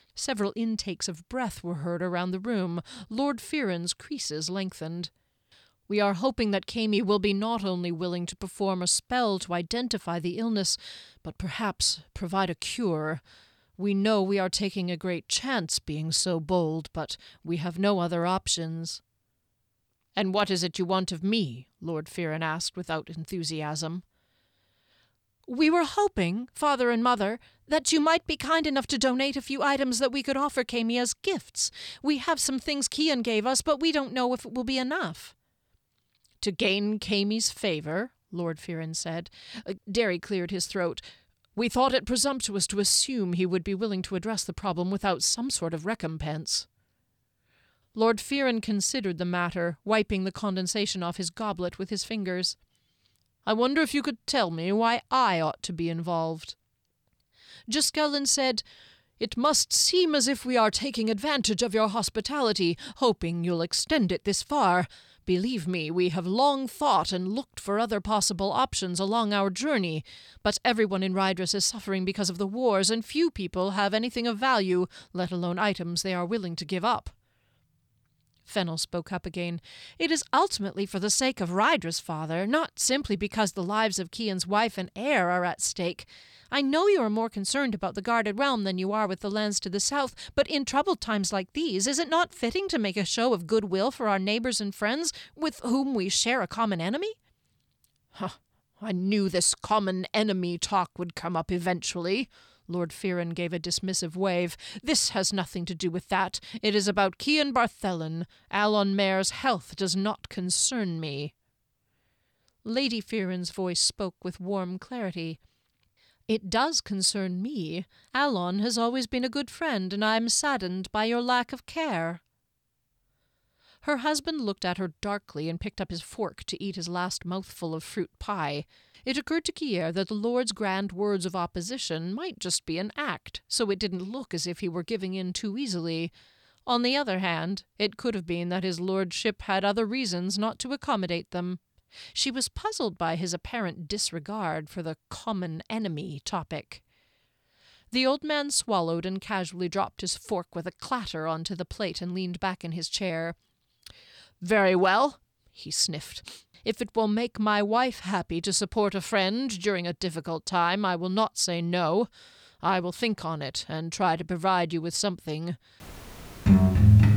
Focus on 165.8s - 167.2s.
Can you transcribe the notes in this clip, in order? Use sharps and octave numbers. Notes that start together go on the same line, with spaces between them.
F#2 G3
E2 G#2
G#2 C#3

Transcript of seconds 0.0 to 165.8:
Several intakes of breath were heard around the room. Lord Fearon's creases lengthened. We are hoping that Kami will be not only willing to perform a spell to identify the illness, but perhaps provide a cure. We know we are taking a great chance being so bold, but we have no other options. And what is it you want of me? Lord Fearon asked without enthusiasm. We were hoping, father and mother, that you might be kind enough to donate a few items that we could offer Kami as gifts. We have some things Kian gave us, but we don't know if it will be enough. To gain Kami's favor, Lord Fearon said. Uh, Derry cleared his throat. We thought it presumptuous to assume he would be willing to address the problem without some sort of recompense. Lord Fearon considered the matter, wiping the condensation off his goblet with his fingers. I wonder if you could tell me why I ought to be involved. Jaskellen said, It must seem as if we are taking advantage of your hospitality, hoping you'll extend it this far. Believe me, we have long thought and looked for other possible options along our journey, but everyone in Rydres is suffering because of the wars, and few people have anything of value, let alone items they are willing to give up. Fennel spoke up again. It is ultimately for the sake of Rydres, father, not simply because the lives of Kian's wife and heir are at stake. I know you are more concerned about the guarded realm than you are with the lands to the south, but in troubled times like these, is it not fitting to make a show of goodwill for our neighbors and friends with whom we share a common enemy? Huh. I knew this common enemy talk would come up eventually. Lord Fearon gave a dismissive wave. This has nothing to do with that. It is about Kian Barthelon. Allonmere's health does not concern me. Lady Fearon's voice spoke with warm clarity. It does concern me. Alon has always been a good friend, and I am saddened by your lack of care. Her husband looked at her darkly and picked up his fork to eat his last mouthful of fruit pie. It occurred to Kier that the Lord's grand words of opposition might just be an act, so it didn't look as if he were giving in too easily. On the other hand, it could have been that his lordship had other reasons not to accommodate them. She was puzzled by his apparent disregard for the common enemy topic. The old man swallowed and casually dropped his fork with a clatter onto the plate and leaned back in his chair. Very well, he sniffed. If it will make my wife happy to support a friend during a difficult time, I will not say no. I will think on it and try to provide you with something.